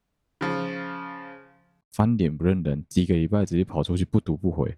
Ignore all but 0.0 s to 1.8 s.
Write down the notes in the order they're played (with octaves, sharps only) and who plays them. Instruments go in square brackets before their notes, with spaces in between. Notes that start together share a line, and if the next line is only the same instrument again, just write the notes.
[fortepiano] C#3 F3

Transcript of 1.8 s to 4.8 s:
翻脸不认人，几个礼拜直接跑出去不读不回。